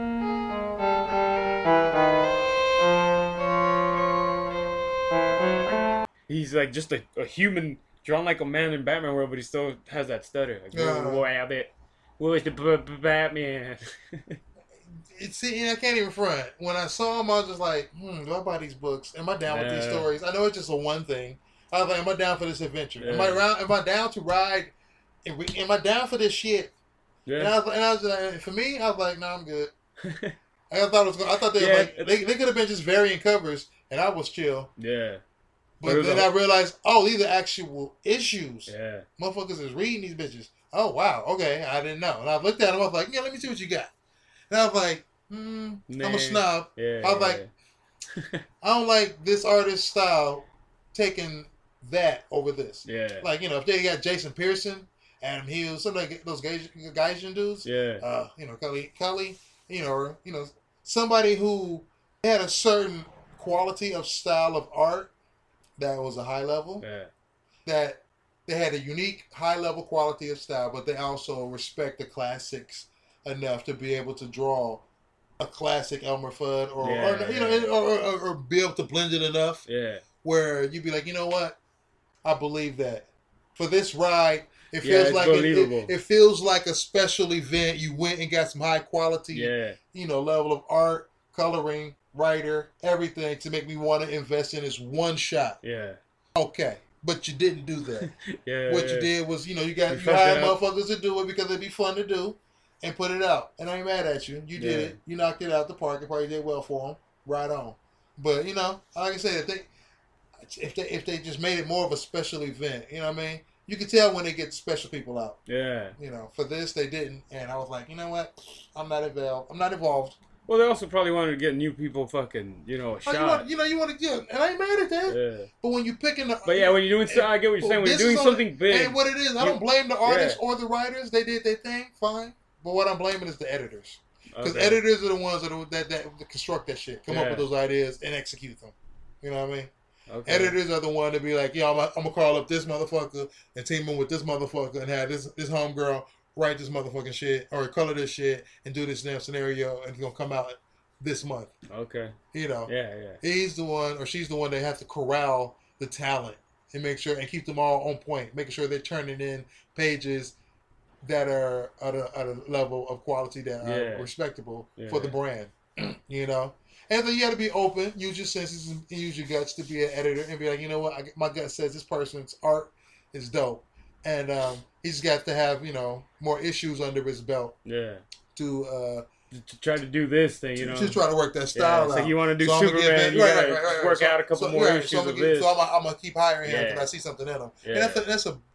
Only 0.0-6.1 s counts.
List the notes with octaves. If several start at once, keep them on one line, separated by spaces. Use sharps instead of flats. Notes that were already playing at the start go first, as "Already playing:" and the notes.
Already playing: A#3
G#4
G#3
G3 A4
G3 A4
A#4
E3 B4
D#3 B4
C5
F3
F3 C#5
C#5
C5
E3
F#3
A3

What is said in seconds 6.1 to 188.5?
he's like just a, a human drawn like a man in Batman world, but he still has that stutter. Like, uh, whoa, Abbott, where's the b- b- Batman? it's see, I can't even front. When I saw him, I was just like, hmm, do I buy these books? Am I down with these stories? I know it's just a one thing. I was like, am I down for this adventure? Yeah. Am I around? Am I down to ride? Am I down for this shit? Yeah. And I was, and I was like, for me, I was like, no, I'm good. I thought it was. Gonna, I thought they yeah. like they, they could have been just varying covers, and I was chill. Yeah. But then a... I realized, oh, these are actual issues. Yeah. Motherfuckers is reading these bitches. Oh wow, okay, I didn't know. And I looked at them. I was like, yeah, let me see what you got. And I was like, hmm, nah. I'm a snob. Yeah, I was like. I don't like this artist style taking that over this. Yeah. Like you know, if they got Jason Pearson, Adam Hughes, some of those Gaijin dudes. Yeah. Uh, you know, Kelly, Kelly, you know, or, you know, somebody who had a certain quality of style of art that was a high level. Yeah. That they had a unique high level quality of style, but they also respect the classics enough to be able to draw a classic Elmer Fudd or, yeah, or you know or, or, or, be able to blend it enough. Yeah. Where you'd be like, you know what? I believe that. For this ride, it feels yeah, like it, it, it, feels like a special event. You went and got some high quality, yeah. you know, level of art, coloring, writer, everything to make me want to invest in this one shot. Yeah. Okay. But you didn't do that. yeah. What yeah. you did was, you know, you got you, you hired motherfuckers to do it because it'd be fun to do, and put it out. And I ain't mad at you. You did it. You knocked it out the park. and probably did well for them. Right on. But you know, like I said, if they if they if they just made it more of a special event, you know what I mean? you can tell when they get special people out. Yeah. You know, for this they didn't, and I was like, you know what? I'm not involved. I'm not involved. Well, they also probably wanted to get new people, fucking, you know, a shot. Oh, you, want, you know, you want to get, and I ain't mad at that. Yeah. But when you're picking the, but yeah, when you're doing, and, I get what you're saying. When you're doing something big, and what it is, I don't blame the artists yeah. or the writers. They did their thing, fine. But what I'm blaming is the editors, because okay. editors are the ones that, that, that that construct that shit, come yeah. up with those ideas and execute them. You know what I mean? Okay. Editors are the one to be like, yo, I'm, I'm gonna call up this motherfucker and team him with this motherfucker and have this this homegirl write this motherfucking shit or color this shit and do this damn scenario and it's gonna come out this month. Okay. You know. Yeah, yeah. He's the one or she's the one that has to corral the talent and make sure and keep them all on point, making sure they're turning in pages that are at a, at a level of quality that yeah. are respectable yeah. for the brand. you know. And then you got to be open, use your senses, and use your guts to be an editor, and be like, you know what, I, my gut says this person's art is dope, and um, he's got to have you know more issues under his belt. Yeah. To uh, to try to do this thing, you know, to try to work that style yeah, out. you want to do so Superman, right, right, right, right, work so, out a couple so, more issues so of this. So I'm, I'm, gonna keep hiring him because I see something in him, yeah. and that's a, that's a